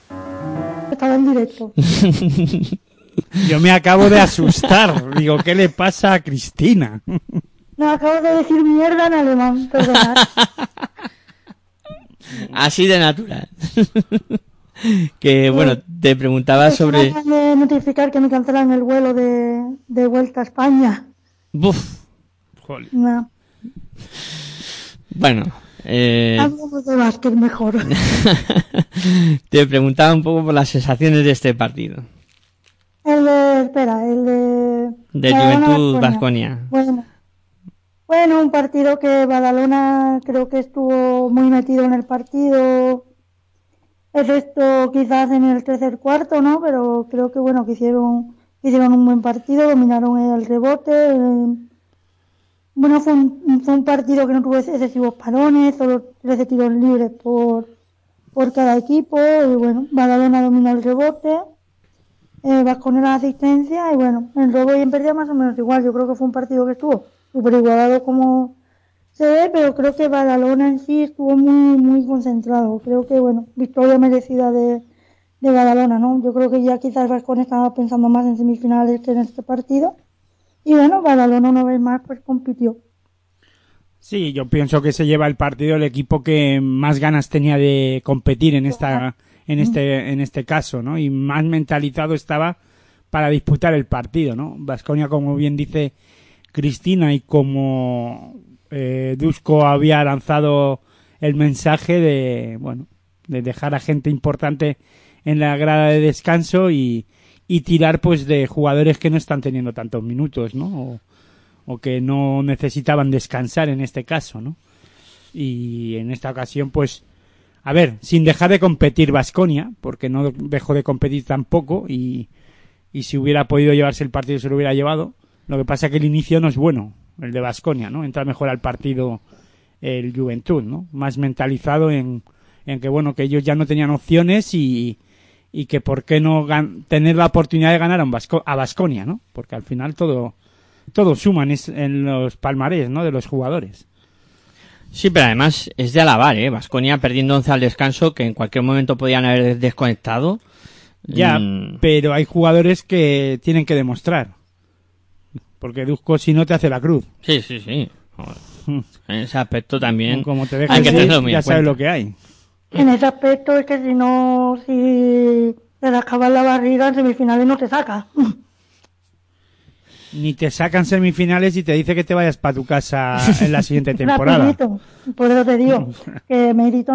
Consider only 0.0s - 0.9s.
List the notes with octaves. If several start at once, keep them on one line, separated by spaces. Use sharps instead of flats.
F#2
F#2
D#3
E3
E4